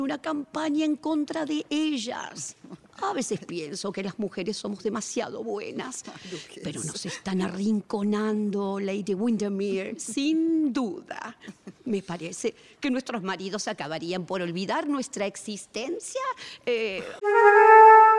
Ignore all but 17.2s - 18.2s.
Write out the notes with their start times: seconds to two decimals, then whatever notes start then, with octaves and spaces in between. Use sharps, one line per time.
17.22 G#4
17.33 A#4
17.43 G#4
17.53 A4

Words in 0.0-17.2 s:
una campaña en contra de ellas. A veces pienso que las mujeres somos demasiado buenas, pero nos están arrinconando, Lady Windermere, sin duda. Me parece que nuestros maridos acabarían por olvidar nuestra existencia eh,